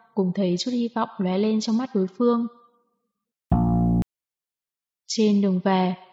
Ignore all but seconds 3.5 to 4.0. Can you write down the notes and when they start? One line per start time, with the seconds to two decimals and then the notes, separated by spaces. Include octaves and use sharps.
3.51 A#1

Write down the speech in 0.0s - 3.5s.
cùng thấy chút hy vọng lóe lên trong mắt đối phương.